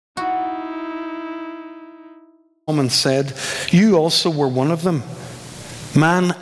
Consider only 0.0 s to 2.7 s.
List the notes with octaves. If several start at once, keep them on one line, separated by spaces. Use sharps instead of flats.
D#4 E4 F#4